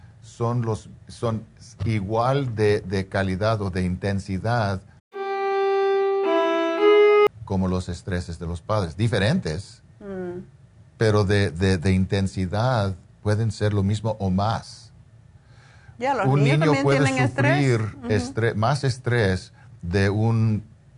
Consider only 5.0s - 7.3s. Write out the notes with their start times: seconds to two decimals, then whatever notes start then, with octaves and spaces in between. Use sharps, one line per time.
5.15 G4
6.24 E4
6.79 G#4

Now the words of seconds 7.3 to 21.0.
como los estreses de los padres, diferentes, mm. pero de, intensidad pueden ser lo mismo o más. un niño puede sufrir más estrés de un,